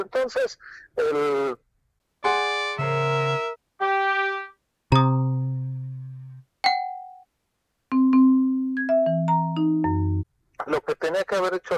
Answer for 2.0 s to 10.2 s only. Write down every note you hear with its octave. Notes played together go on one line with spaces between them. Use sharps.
G#4 D5 F#5 C6
C#3 A#4 C5 C#5 E5
G4
C3 A#5 D#6
F#5 G5
C4
C4
G#6
E5
E3
A#5
D#4
F#2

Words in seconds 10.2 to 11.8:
lo que tenía que haber hecho